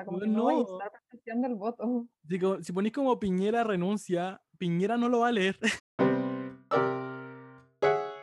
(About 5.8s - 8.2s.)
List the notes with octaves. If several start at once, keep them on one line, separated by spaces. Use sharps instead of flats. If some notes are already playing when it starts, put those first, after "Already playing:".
C3 G3 B3 C4
C3 G4 A#4 D5 E6
G#4 C#5 E5 F#5